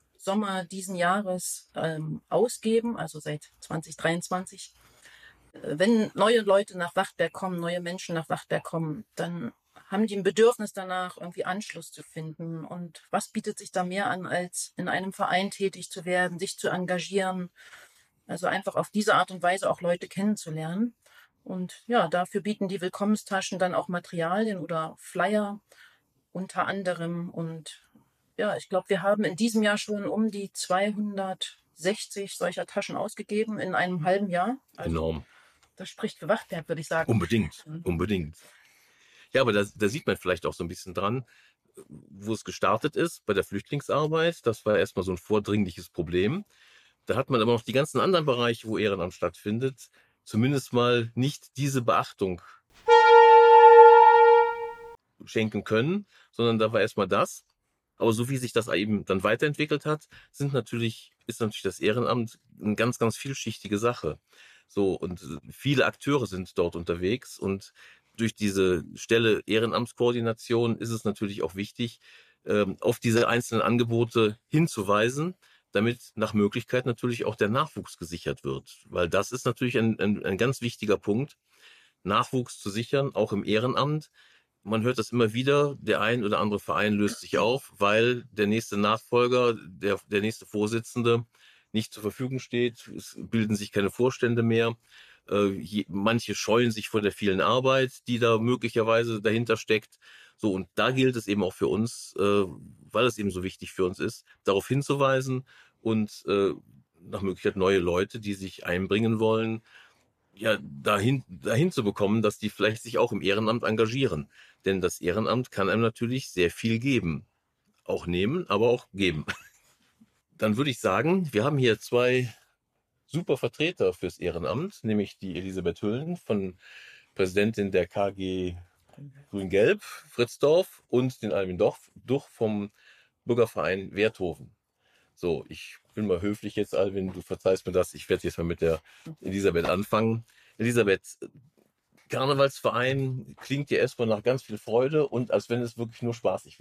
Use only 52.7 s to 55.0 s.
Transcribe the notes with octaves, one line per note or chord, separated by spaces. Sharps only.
A#4 A5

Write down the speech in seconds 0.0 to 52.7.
Sommer diesen Jahres ähm, ausgeben, also seit 2023. Wenn neue Leute nach Wachtberg kommen, neue Menschen nach Wachtberg kommen, dann haben die ein Bedürfnis danach, irgendwie Anschluss zu finden. Und was bietet sich da mehr an, als in einem Verein tätig zu werden, sich zu engagieren? Also einfach auf diese Art und Weise auch Leute kennenzulernen. Und ja, dafür bieten die Willkommenstaschen dann auch Materialien oder Flyer unter anderem. Und ja, ich glaube, wir haben in diesem Jahr schon um die 260 solcher Taschen ausgegeben in einem halben Jahr. Also, Enorm. Das spricht für Wachtberg, würde ich sagen. Unbedingt, mhm. unbedingt. Ja, aber da, da sieht man vielleicht auch so ein bisschen dran, wo es gestartet ist bei der Flüchtlingsarbeit. Das war erstmal so ein vordringliches Problem. Da hat man aber noch die ganzen anderen Bereiche, wo Ehrenamt stattfindet, zumindest mal nicht diese Beachtung